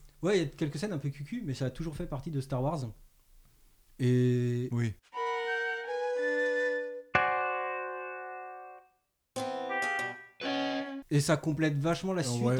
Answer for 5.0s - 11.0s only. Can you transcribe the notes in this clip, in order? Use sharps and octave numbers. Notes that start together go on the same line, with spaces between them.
A#4 F#5 B5
G6
B4 G#5
D4 A6
F#4 C5 D5 F#5 G#5
E3 B3 C4
G4
G#4 F5
B2 G3
C#4 B4 D#5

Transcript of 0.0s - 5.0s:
Ouais, il y a quelques scènes un peu cucu, mais ça a toujours fait partie de Star Wars. Et, Oui.